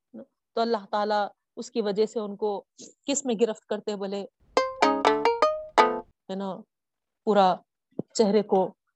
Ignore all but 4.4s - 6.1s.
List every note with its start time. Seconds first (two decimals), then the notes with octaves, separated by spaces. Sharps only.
4.57 C5
4.82 G#3 C#4 D#4
5.05 D3 A3
5.25 A#4
5.42 D#5
5.78 F3 A3 B3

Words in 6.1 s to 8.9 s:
ہے نا، پورا چہرے کو